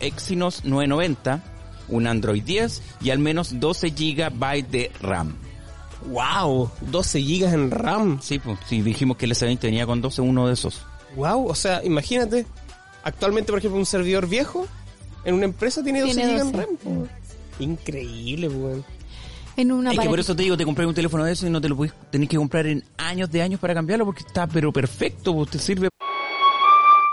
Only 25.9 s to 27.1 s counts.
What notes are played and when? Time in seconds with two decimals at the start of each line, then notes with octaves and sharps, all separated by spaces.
26.05 C#6
26.63 D6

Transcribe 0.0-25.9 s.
Exynos 990, un Android 10 y al menos 12 GB de RAM. Wow, 12 gigas en RAM. Sí, pues, si dijimos que el S20 venía con 12, uno de esos. Wow, o sea, imagínate, actualmente, por ejemplo, un servidor viejo en una empresa tiene 12 Tiene gigas en 12. RAM. Increíble, weón. En una es que por eso te digo, te compré un teléfono de eso y no te lo puedes, tenés que comprar en años de años para cambiarlo porque está pero perfecto, pues, te sirve